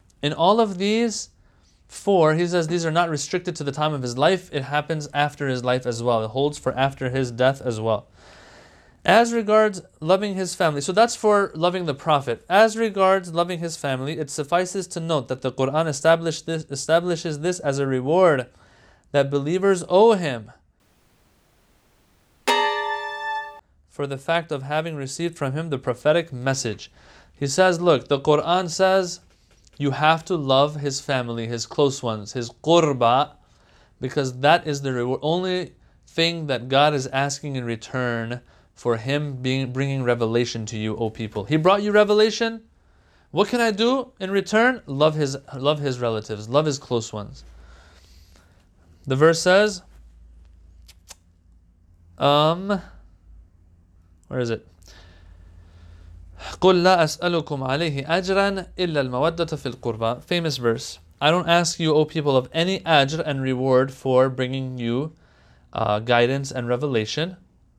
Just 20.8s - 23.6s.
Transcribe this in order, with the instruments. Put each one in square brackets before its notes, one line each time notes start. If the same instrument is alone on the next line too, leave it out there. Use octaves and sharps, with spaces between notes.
[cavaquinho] G#4 D5 A#5 [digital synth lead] A5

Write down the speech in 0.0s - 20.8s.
in all of these, Four, he says these are not restricted to the time of his life, it happens after his life as well. It holds for after his death as well. As regards loving his family, so that's for loving the Prophet. As regards loving his family, it suffices to note that the Quran this, establishes this as a reward that believers owe him